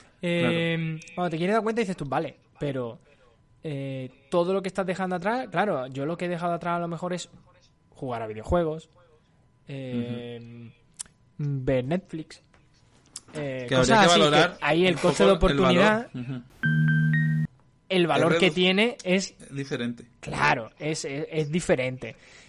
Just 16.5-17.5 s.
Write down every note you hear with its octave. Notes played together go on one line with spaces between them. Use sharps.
D#3 A#3 G6
G6
A#6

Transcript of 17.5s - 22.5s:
el valor que tiene es diferente. Claro, es, es diferente.